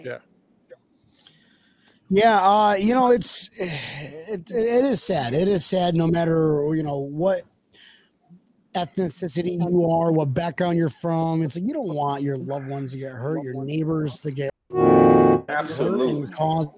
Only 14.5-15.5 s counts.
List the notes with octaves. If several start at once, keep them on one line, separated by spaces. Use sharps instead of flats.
F2 A#2 D#3 F#4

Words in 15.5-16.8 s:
hurt Absolutely. and cause.